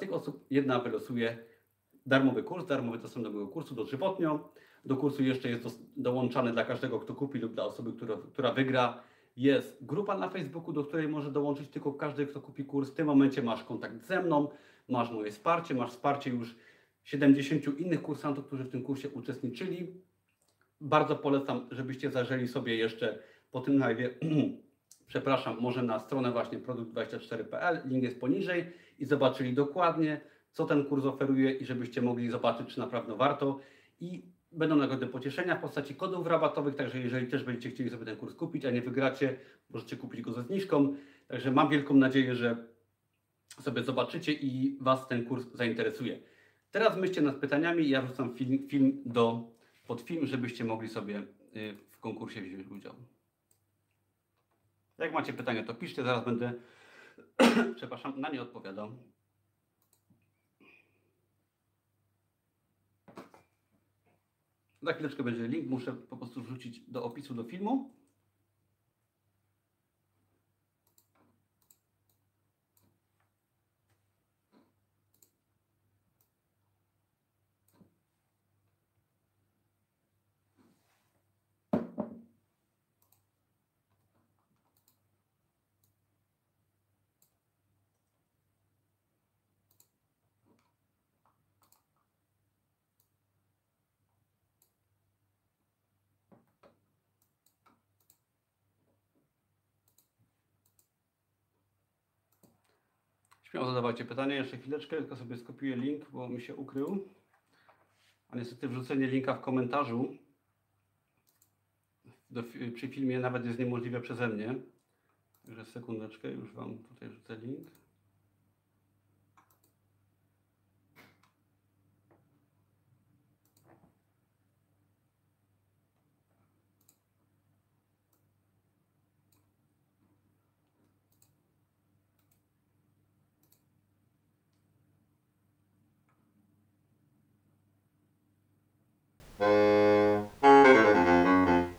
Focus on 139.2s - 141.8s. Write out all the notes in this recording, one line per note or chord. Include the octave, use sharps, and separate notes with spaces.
G#2
C#3
C3
A2
G#2
F2
F2
F#2
F2